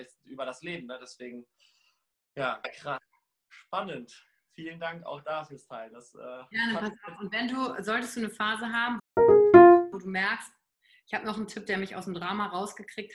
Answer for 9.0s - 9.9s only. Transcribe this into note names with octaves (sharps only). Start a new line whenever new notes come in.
A#4
G#4
F4